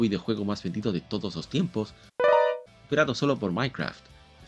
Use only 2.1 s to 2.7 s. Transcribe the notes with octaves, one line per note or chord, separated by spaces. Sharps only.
B4 D5 D#5 A#5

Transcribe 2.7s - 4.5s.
superado solo por Minecraft, que